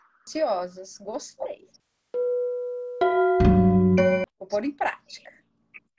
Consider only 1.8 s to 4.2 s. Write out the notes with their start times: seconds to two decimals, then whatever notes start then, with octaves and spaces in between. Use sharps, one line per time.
2.14 B4
3.01 F#4 F5
3.40 G2 F#3
3.97 G#3 C#5 D7